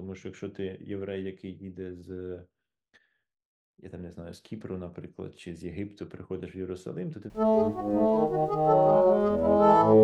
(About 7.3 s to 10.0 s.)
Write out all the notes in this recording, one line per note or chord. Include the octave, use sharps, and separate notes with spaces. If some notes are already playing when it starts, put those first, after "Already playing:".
A3 A4
G#2 G#4
G#2 F#4
A3 D#4
D#3 E4
D#3 F#4
D#3 G#4
F#3 A4
G#3 G#4
G#3 F#4
E2 G#4
G#3 E4
E3 A4
A2